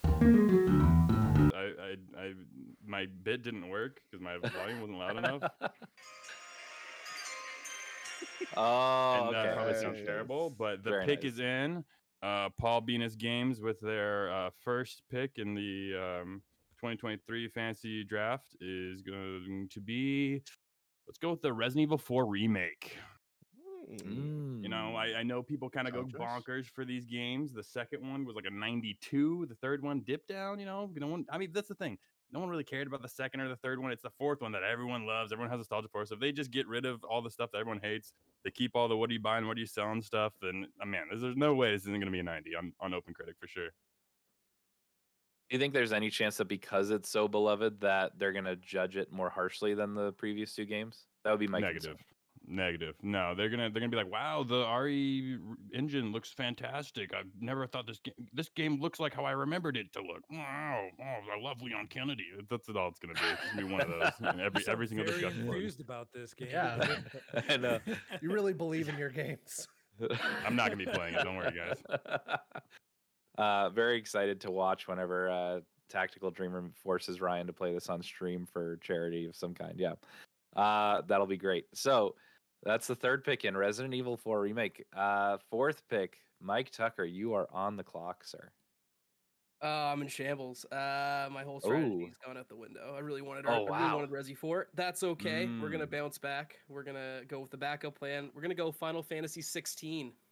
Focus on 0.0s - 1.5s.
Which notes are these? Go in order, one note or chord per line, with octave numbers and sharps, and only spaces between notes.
D#2
A#3
G#3
F#3
D2
E2
A2
G1
D2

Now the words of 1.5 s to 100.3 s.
I, I, I, my bit didn't work because my volume wasn't loud enough. oh, and that probably sounds Yes. terrible, but the Very pick nice. is in. Uh, Paul Venus Games with their uh, first pick in the um, 2023 fantasy draft is going to be. Let's go with the Resident Evil 4 remake. Hmm. You know, I, I know people kind of go bonkers for these games. The second one was like a 92. The third one dipped down. You know, no one. I mean, that's the thing. No one really cared about the second or the third one. It's the fourth one that everyone loves. Everyone has nostalgia for. So if they just get rid of all the stuff that everyone hates, they keep all the what are you buying, what are you selling stuff, then uh, man, there's, there's no way this isn't going to be a 90 on, on Open Critic for sure. Do you think there's any chance that because it's so beloved that they're gonna judge it more harshly than the previous two games? That would be my concern. Negative. Negative. No, they're gonna they're gonna be like, wow, the RE engine looks fantastic. I've never thought this game this game looks like how I remembered it to look. Wow, oh, I love Leon Kennedy. That's all it's gonna be. It's gonna be one of those. in every You every single very discussion. board. enthused about this game. Yeah. I know. You really believe in your games. I'm not gonna be playing it. Don't worry, guys. uh, very excited to watch whenever uh, Tactical Dreamer forces Ryan to play this on stream for charity of some kind. Yeah, uh, that'll be great. So that's the third pick in Resident Evil 4 remake. Uh, fourth pick, Mike Tucker. You are on the clock, sir. Uh, I'm in shambles. Uh, my whole strategy Ooh. is gone out the window. I really wanted. Oh, I really wow. wanted Resi 4. That's okay. We're gonna Mm. bounce back. We're gonna go with the backup plan. We're gonna go Final Fantasy 16.